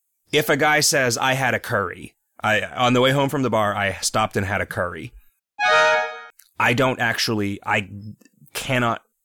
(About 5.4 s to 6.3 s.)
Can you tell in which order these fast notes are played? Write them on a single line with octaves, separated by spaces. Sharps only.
G#5 F#5 D#6 D#5 A#4